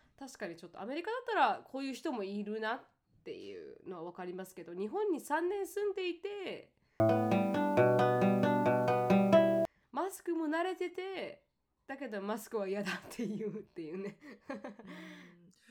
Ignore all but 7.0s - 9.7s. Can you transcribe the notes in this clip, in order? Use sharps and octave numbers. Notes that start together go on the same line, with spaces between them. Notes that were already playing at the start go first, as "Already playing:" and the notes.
Already playing: A2
B3
G3
D4
B2
B3
G3
D4
B2
B3
G3
E4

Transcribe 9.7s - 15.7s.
マスクも慣れててだけどマスクは嫌だっていうっていうね。うん。